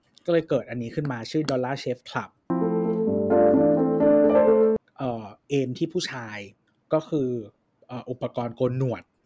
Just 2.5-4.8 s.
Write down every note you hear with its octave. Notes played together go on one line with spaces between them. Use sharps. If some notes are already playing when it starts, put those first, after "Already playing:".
Already playing: F3 C4 E4
A3
A3
G2
A3 D4 F4
E3 D4
A3 C4
A3 D4
A3
D5
A4 C5
A3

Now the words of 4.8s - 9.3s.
เอ่อเอมที่ผู้ชายก็คือเอ่ออุปกรณ์โกนหนวด